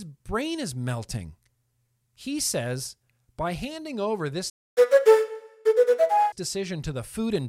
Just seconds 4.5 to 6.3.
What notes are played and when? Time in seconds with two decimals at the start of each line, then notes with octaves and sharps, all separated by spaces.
4.78 B4
4.92 C#5
5.06 A4
5.66 A4
5.77 B4
5.87 B4
5.99 E5
6.10 G#5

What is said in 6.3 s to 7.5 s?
decision to the Food and